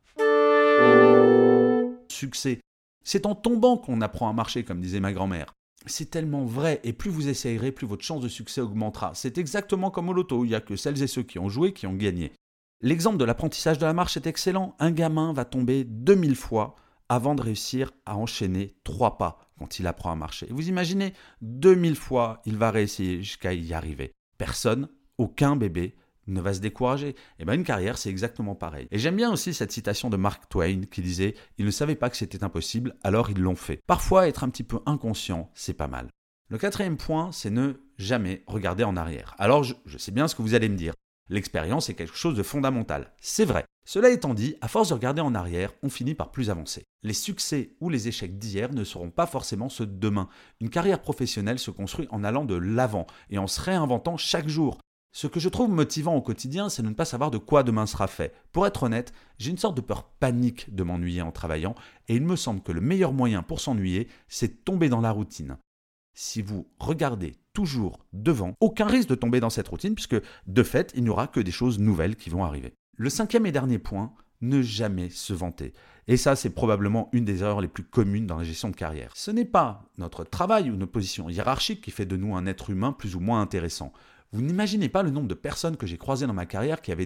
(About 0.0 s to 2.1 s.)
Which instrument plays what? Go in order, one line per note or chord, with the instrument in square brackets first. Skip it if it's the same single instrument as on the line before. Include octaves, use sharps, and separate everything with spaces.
[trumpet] D4 [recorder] A4
[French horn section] A#2 G4 [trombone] B3